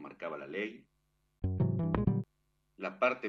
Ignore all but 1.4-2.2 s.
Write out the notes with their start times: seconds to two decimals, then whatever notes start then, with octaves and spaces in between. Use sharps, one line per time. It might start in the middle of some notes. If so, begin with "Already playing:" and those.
1.44 F#2
1.60 G#2 C3 E3 F#3
1.79 G2 E3
1.94 C2 A#2 G#3
2.07 A#2 D3 F#3 G3